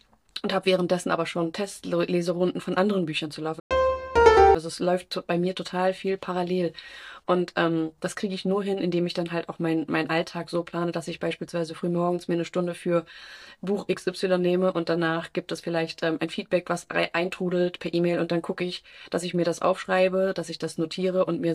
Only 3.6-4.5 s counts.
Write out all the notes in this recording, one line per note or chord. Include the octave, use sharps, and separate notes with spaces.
C5
A#4
A4
G4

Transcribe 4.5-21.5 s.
Also es läuft bei mir total viel parallel. Und ähm, das kriege ich nur hin, indem ich dann halt auch meinen mein Alltag so plane, dass ich beispielsweise früh morgens mir eine Stunde für Buch XY nehme und danach gibt es vielleicht ähm, ein Feedback, was eintrudelt per E-Mail und dann gucke ich, dass ich mir das aufschreibe, dass ich das notiere und mir